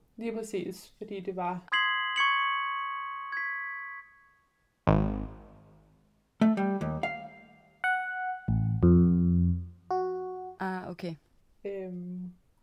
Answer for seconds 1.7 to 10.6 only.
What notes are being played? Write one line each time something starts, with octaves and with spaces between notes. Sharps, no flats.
C6 D#6 G#6 B6 C7 F#7
C#6 G#6 C#7 F#7
G#6 B6
G#1
A3
G3
D#2
F5
F#5
A1
F2
F#4